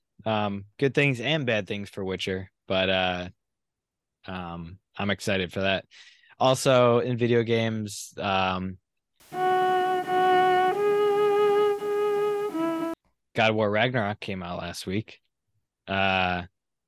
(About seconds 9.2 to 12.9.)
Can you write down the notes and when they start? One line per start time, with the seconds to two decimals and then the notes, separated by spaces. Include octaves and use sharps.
9.35 F#4
10.05 F#4
10.76 G#4
11.81 G#4
12.52 E4